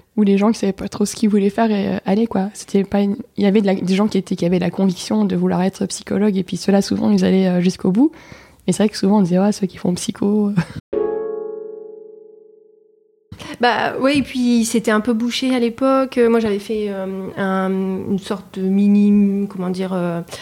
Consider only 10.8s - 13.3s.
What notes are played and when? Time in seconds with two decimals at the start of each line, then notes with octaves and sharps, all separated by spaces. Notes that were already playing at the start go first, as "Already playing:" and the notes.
10.93 F4 G#4 A4 C#5